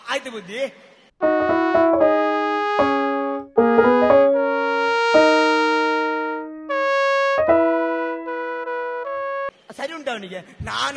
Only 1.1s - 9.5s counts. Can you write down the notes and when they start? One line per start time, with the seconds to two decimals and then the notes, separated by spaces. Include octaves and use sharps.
1.23 D#4 F#4 D#5
1.40 D#5
1.49 E4 E5
1.74 E4 E5
1.93 C#5
2.01 D#4 G#4 D#5
2.79 C#4 C#5
3.58 A#3 G#4 A#4
3.78 A#4
3.83 B3 B4
4.02 D#5
4.10 C#4 C#5
4.36 A#4
5.14 D#4 D#5
6.70 C#5
7.38 D#5
7.48 E4 B4 E5
8.27 B4
8.66 B4
9.05 C#5